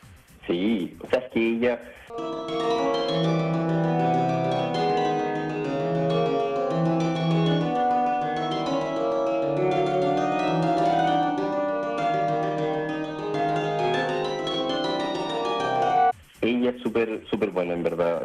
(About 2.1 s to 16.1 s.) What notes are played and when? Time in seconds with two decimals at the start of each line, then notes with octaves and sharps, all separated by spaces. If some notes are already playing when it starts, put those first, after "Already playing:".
Already playing: A#3
2.18 E4
2.33 E4
2.48 A#3 C#6
2.60 A#3 A#5
2.70 B5
2.78 C#4
2.94 C4 C6
3.08 E3 C#6
3.23 G3 D6
3.39 E3
3.54 E3
3.69 G3
3.84 B3
3.99 C3
4.14 C3
4.29 B3 D6
4.44 G3
4.51 C#6
4.59 B3
4.74 G#3 C6
4.89 D#3
4.97 B5
5.05 D#4
5.19 D#3
5.35 D#4
5.49 G#3
5.64 C#3
5.80 E3
5.95 C#3
6.10 A#3 C#6
6.26 C#3
6.40 A#3
6.56 C4
6.70 E3
6.85 E3
7.00 E3 D6
7.15 E3 C#6
7.31 G#3 C#6
7.46 D4 C#6
7.61 B3
7.75 D4
7.91 B3
8.06 B3
8.21 D#3
8.36 E4 C#6
8.51 G3 C6
8.66 C#4 B5
8.81 E4
8.96 A#3
9.12 E4
9.26 A#3
9.42 D3
9.57 F#3
9.71 F#3 F5
9.86 F#3 F5
10.02 D4 F5
10.17 D#4 D#5
10.32 D#4
10.39 E5
10.47 E3
10.62 E3 F5
10.77 G3 F5
10.85 F#5
10.92 D#4
10.99 F#5
11.07 D4 G5
11.23 D4
11.38 G3
11.52 D4
11.68 A#3
11.83 A#3
11.98 D#3 F5
12.14 G3
12.28 D#3
12.43 G3
12.58 D#3
12.73 D#3
12.89 D#4
13.04 D#4
13.19 G#3
13.34 D#3 F5
13.49 G#3
13.56 F5
13.64 D#4
13.79 B2 G#5
13.94 C4 A5
14.09 G#3 A#5
14.24 C4 B5
14.39 E4
14.47 C#6
14.54 C4
14.69 D4 C6
14.84 G3 B5
14.99 G3 A#5
15.14 G3 A#5
15.29 A#3 A#5
15.45 G3 G#5
15.60 C3 G5
15.75 A#3
15.82 F#5
15.90 A#3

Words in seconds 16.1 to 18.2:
ella es súper súper buena, en verdad.